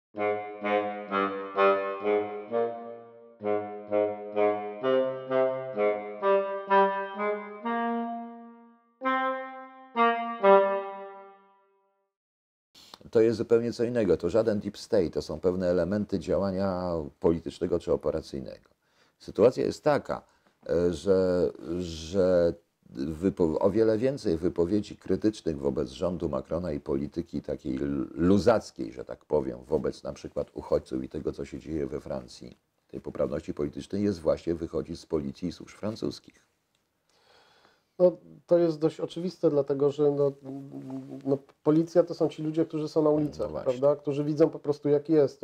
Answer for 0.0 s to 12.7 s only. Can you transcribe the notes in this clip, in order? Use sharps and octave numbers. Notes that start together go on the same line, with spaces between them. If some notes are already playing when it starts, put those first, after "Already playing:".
G#2
G#2
G2
G2
G#2
A#2
G#2
G#2
G#2
C3
C3
G#2
G3
G3
G#3
A#3
C4
A#3
G3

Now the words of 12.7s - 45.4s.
to jest zupełnie co innego. To żaden deep state, to są pewne elementy działania politycznego czy operacyjnego. Sytuacja jest taka, że, że wypo, o wiele więcej wypowiedzi krytycznych wobec rządu Macrona i polityki takiej luzackiej, że tak powiem, wobec na przykład uchodźców i tego, co się dzieje we Francji, tej poprawności politycznej jest właśnie wychodzić z policji i służb francuskich. No, to jest dość oczywiste, dlatego że no, no, policja to są ci ludzie, którzy są na ulicach, No prawda? którzy widzą po prostu jak jest.